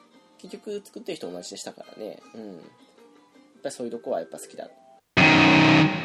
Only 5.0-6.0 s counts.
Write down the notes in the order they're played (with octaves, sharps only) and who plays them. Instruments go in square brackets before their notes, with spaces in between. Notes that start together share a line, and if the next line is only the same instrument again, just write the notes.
[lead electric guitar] F#2 D#3